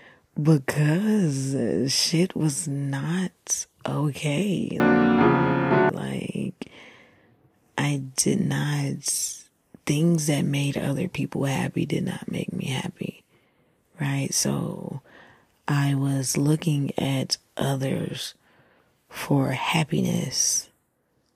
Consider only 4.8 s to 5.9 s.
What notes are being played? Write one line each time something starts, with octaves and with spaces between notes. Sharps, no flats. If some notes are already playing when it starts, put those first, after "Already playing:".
Already playing: F2 D3 F#3 A#3 D4
E2 C#3 F3
D3 F#3 A3